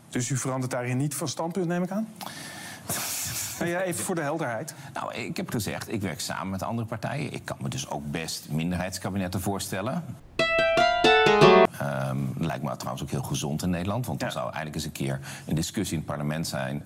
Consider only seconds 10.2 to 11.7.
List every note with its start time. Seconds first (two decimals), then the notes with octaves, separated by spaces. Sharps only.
10.39 E5
10.59 G5
10.77 F5 B5
11.04 A4 F#5 A5
11.26 G#3 D#5
11.41 F#3 G3 A3